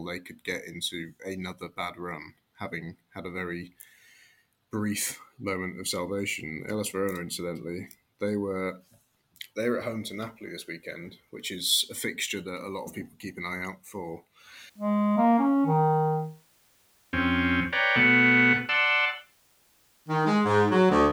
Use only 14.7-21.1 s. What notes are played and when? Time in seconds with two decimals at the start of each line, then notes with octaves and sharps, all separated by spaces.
14.78 G#3
15.18 A#3
15.39 C#4
15.66 D#3
17.13 F2 C4 C#4
17.73 B4 C#5 D5 G5 A#5
17.96 B2 A3 B3 F#5
18.69 D5 F#5 A5 C6 E6
20.09 D#3
20.26 G#3
20.45 G#2
20.71 F#3
20.90 D2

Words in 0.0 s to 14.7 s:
They could get into another bad run, having had a very brief moment of salvation. Hellas Verona, incidentally, they were they were at home to Napoli this weekend, which is a fixture that a lot of people keep an eye out for